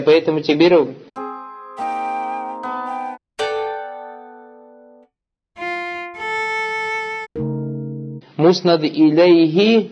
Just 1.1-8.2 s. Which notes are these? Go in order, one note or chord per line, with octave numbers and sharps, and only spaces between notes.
C4 G#4
A#3 D#4 G5
B3 A5
G5
B3 A4 D5 G5
F4
A4
C#3 A3 D#4 A#4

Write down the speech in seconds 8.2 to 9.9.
муснад иляйхи,